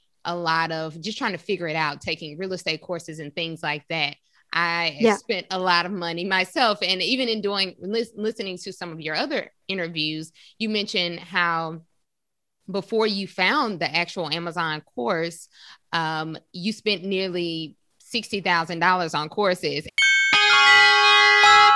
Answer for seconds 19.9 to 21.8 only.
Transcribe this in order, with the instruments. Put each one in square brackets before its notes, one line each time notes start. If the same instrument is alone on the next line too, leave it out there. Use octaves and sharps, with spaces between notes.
[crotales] G6 G7 [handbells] C#7
[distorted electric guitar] G#4 [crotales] G7
[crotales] C#6 F6
B6 F#7
[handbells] G#5 E6